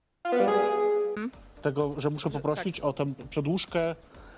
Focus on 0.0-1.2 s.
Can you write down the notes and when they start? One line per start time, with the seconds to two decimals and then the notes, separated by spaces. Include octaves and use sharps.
0.25 F4
0.32 B3
0.40 G3
0.48 G#4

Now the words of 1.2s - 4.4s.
Tego, że muszę poprosić o tę przedłużkę